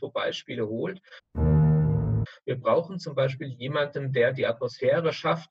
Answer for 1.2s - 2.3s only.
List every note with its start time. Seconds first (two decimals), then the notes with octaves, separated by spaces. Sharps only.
1.36 D#2
1.82 A1